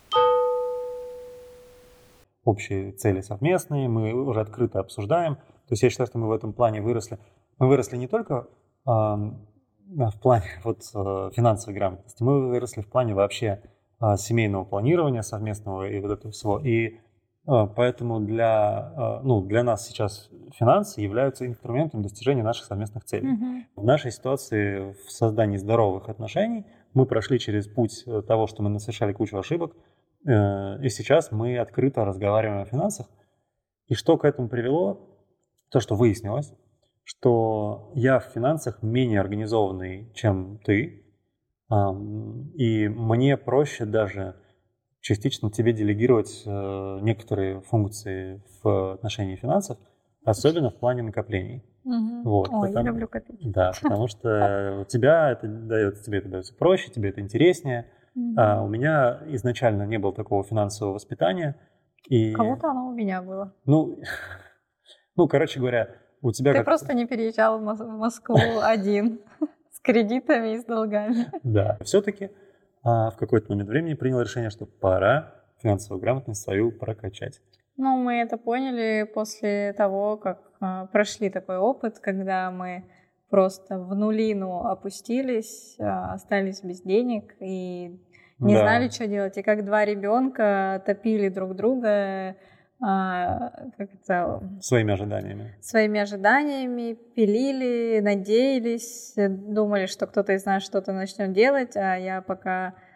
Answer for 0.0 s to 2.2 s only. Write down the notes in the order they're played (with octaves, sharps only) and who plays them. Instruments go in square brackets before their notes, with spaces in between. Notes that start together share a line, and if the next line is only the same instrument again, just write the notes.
[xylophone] B4 A5 D#6 G7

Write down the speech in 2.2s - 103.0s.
общие цели совместные, мы уже открыто обсуждаем. То есть я считаю, что мы в этом плане выросли. Мы выросли не только э, в плане вот, э, финансовой грамотности, мы выросли в плане вообще э, семейного планирования совместного и вот этого всего. И э, поэтому для, ну, для нас сейчас финансы являются инструментом достижения наших совместных целей. Мгм. В нашей ситуации в создании здоровых отношений мы прошли через путь э, того, что мы совершали кучу ошибок, э, и сейчас мы открыто разговариваем о финансах. И что к этому привело? То, что выяснилось, что я в финансах менее организованный, чем ты, и мне проще даже частично тебе делегировать э, некоторые функции в отношении финансов, особенно в плане накоплений. Мгм. Вот, Ой, я потому- люблю копить. Да, потому что у тебя это дается, тебе это дается проще, тебе это интереснее. Мгм. А у меня изначально не было такого финансового воспитания. И, Кого-то оно у меня было. ну, ну, короче говоря, у тебя Ты как... просто не переезжал в Мос- в Москву один с кредитами и с долгами. Да, все-таки в какой-то момент времени принял решение, что пора финансовую грамотность свою прокачать. Ну, мы это поняли после того, как а, прошли такой опыт, когда мы просто в нулину опустились, а, остались без денег и не Да. знали, что делать. И как два ребенка топили друг друга а, как это, Своими ожиданиями. своими ожиданиями, пилили, надеялись, думали, что кто-то из нас что-то начнет делать, а я пока